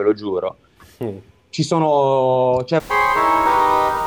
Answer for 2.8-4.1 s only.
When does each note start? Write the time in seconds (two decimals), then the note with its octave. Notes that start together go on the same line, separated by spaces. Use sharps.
2.90 G#4 C5 C#5 G5 B5 C6
3.16 D#4 E4 A#4 C#5
3.46 D#4 G4 A#4 B4 D#5